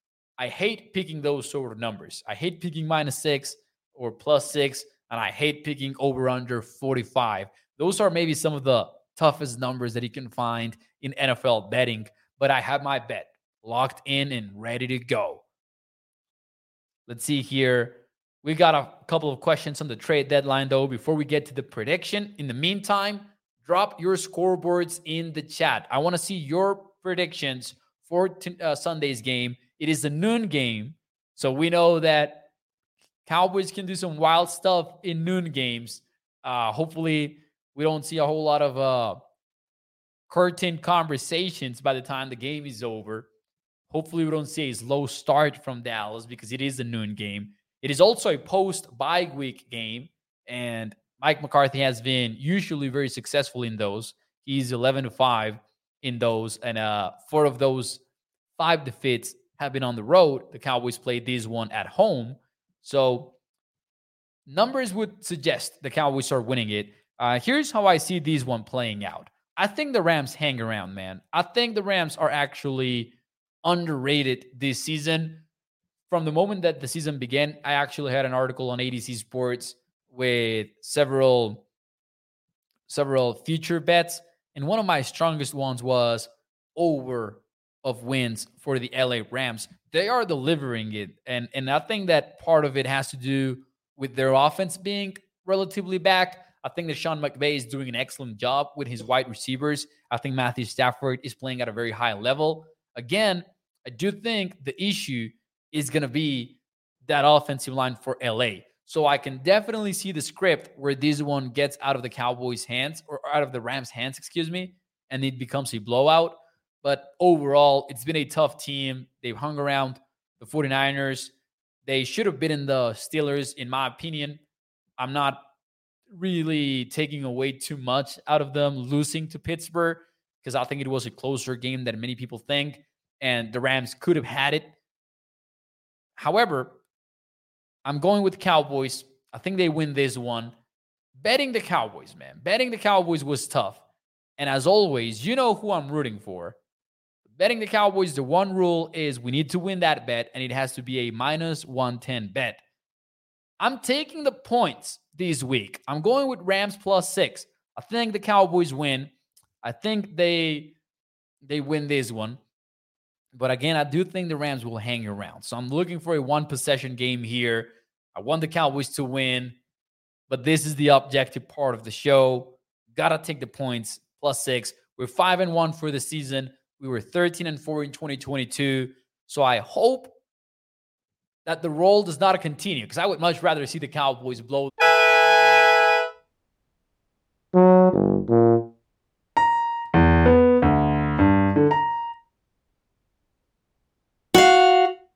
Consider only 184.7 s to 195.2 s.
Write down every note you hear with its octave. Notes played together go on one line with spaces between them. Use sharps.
A4 B4 E5 G#5
F#3
G1
A#2
A#5
E2
B3
D2
G2
D3
A#5
F#4 F5